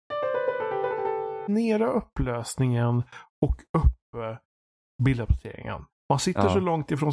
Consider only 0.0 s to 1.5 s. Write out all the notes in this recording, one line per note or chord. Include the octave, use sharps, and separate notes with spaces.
D5
C5
B4
B4
A4
G4
B4
A4
G4
A4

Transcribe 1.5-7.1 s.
nere upplösningen och uppe bilduppdateringen. Man sitter Ja. så långt ifrån